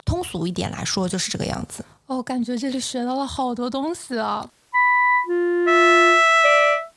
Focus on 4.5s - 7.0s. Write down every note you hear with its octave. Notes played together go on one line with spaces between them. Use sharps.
B5
F4
E5
D5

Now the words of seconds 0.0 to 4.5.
通俗一点来说就是这个样子。哦，感觉这里学到了好多东西啊！